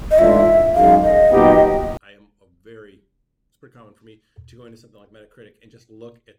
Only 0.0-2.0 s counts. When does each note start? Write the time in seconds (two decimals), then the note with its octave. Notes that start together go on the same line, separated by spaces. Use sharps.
0.11 D#5
0.18 G#2 E3 A3 D4 F4 E5
0.75 F#2 D#3 G#3 F5
1.04 D#5
1.32 A#2 F#3 B3 D#4 G4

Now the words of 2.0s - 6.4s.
I am a very. It's pretty common for me to go into something like Metacritic and just look at